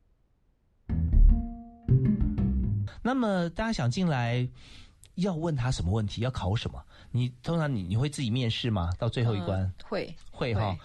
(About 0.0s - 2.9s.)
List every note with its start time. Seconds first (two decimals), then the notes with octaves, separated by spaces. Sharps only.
0.89 E2
1.13 D1
1.29 A#3
1.88 C3
2.05 G#3
2.20 D4
2.38 C2
2.63 G#1